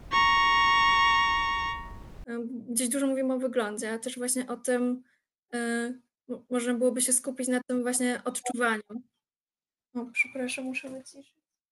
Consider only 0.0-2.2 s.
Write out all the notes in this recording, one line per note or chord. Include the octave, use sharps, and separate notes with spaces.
A#5 C#6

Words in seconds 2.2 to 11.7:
gdzieś dużo mówimy o wyglądzie, a też właśnie o tym, m- można byłoby się skupić na tym właśnie odczuwaniu. O, przepraszam, muszę wyciszyć.